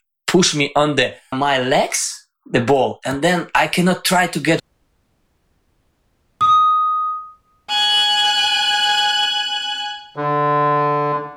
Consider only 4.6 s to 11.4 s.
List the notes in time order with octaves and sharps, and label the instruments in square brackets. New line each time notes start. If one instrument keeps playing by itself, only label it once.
[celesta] D#6
[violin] G#5 F#6
[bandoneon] D3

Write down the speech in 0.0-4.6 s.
push me on the my legs the ball and then I cannot try to get